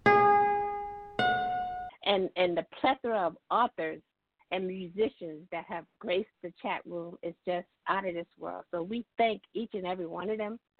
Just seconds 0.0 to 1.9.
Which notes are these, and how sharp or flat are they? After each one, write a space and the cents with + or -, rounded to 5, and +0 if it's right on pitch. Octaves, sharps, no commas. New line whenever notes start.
G#4 -25
F#5 -30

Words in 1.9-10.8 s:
and and the plethora of authors and musicians that have graced the chat room is just out of this world. So we thank each and every one of them,